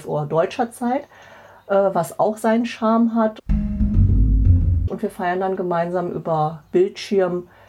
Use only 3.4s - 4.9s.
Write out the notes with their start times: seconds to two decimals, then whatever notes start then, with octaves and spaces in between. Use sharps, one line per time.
3.49 G#3
3.80 A2
3.94 F#1
4.09 G#1
4.45 F2
4.61 A1